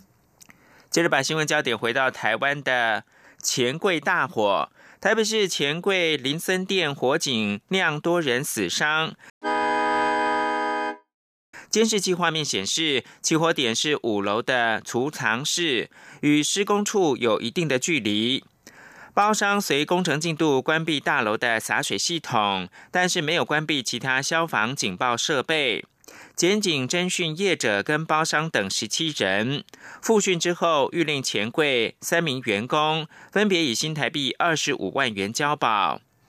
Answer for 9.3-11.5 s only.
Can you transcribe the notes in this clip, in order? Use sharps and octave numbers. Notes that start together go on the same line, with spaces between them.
B3 D#4 G#4 G6